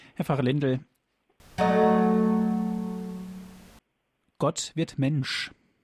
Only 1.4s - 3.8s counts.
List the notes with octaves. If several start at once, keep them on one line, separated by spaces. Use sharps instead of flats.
F#3 A3 D#5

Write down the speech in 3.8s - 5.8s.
Gott wird Mensch.